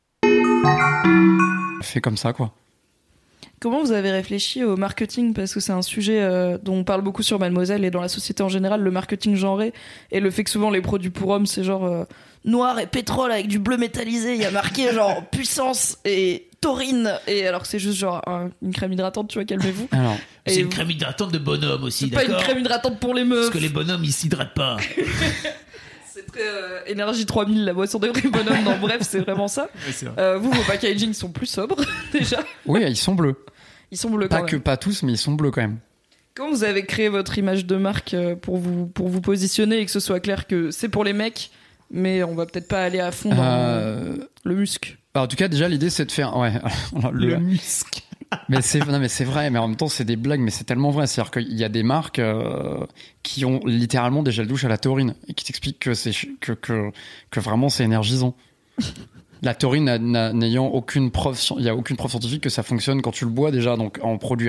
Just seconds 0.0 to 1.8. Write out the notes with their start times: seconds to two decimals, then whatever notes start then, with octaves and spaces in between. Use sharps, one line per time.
0.23 B3 F4 G#4 A5
0.44 D#6
0.64 D3 F#5 A5 A#6
0.78 C#6 F6 F#6 C7 D7
1.04 F#3 E4
1.39 C#6 F#6 D#7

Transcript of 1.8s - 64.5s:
fait comme ça quoi. Comment vous avez réfléchi au marketing? Parce que c'est un sujet euh, dont on parle beaucoup sur Mademoiselle et dans la société en général, le marketing genré et le fait que souvent les produits pour hommes, c'est genre euh, noir et pétrole avec du bleu métallisé. Il y a marqué genre puissance et taurine. Et alors que c'est juste genre un- une crème hydratante, tu vois, calmez-vous. Alors, Et C'est une vous- crème hydratante de bonhomme aussi, C'est pas une crème hydratante pour les meufs. Parce que les bonhommes, ils s'hydratent pas. C'est très euh, énergie 3000, la boisson de vrai bonhomme. Non, bref, c'est vraiment ça. Euh, vous, vos packaging sont plus sobres déjà. oui, ils sont bleus. Ils sont bleus Pas quand que même. pas tous, mais ils sont bleus quand même. Comment vous avez créé votre image de marque euh, pour vous pour vous positionner et que ce soit clair que c'est pour les mecs, mais on va peut-être pas aller à fond dans Euh, le musc. bah, en tout cas, déjà l'idée c'est de faire. Ouais. alors, le- musc. Mais c'est non mais c'est vrai, mais en même temps c'est des blagues, mais c'est tellement vrai. C'est-à-dire qu'il y a des marques euh, qui ont littéralement des gels douche à la taurine et qui t'expliquent que c'est que, que vraiment c'est énergisant. La taurine n'a- n'a- n'ayant aucune preuve, il y a aucune preuve scientifique que ça fonctionne quand tu le bois déjà, donc en produit